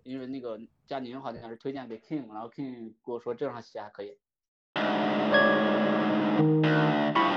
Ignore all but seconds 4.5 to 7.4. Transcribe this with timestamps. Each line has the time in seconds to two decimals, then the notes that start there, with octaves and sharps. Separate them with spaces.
4.76 D2 G#2
5.32 C#5 D5 G#6
6.39 D#3
6.64 D2
7.16 G2 F3 E4 B5 C#6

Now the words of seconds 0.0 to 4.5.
因为那个佳宁好像是推荐给 King，然后 King 跟我说这双鞋还可以，